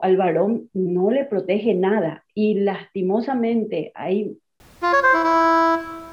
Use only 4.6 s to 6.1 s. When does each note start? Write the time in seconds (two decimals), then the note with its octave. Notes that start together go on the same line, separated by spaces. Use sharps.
4.82 F4
4.93 C#5
5.03 C5
5.14 E4
5.24 E4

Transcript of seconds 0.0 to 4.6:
al varón no le protege nada y lastimosamente hay